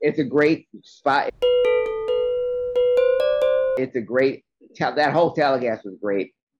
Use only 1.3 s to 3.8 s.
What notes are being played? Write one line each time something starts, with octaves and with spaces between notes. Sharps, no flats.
B4
A4
A4
B4
B4
C5
D5
C5